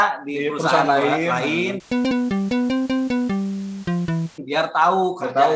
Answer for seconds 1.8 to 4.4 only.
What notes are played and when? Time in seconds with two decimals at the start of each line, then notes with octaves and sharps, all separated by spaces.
1.91 B3
2.05 C4
2.11 B3
2.31 G3
2.51 B3
2.70 C4
2.90 C4
3.10 B3
3.29 G3
3.87 F3
4.08 E3